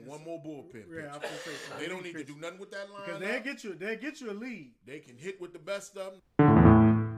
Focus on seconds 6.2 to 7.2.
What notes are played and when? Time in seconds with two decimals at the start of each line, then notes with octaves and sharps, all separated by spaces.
6.39 D3
6.48 A2
6.56 E2
6.65 A2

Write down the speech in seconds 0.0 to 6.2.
and one more bullpen Yeah, pitcher. was gonna say, They don't need to do nothing with that line. because they get you. They get you a lead. They can hit with the best of them.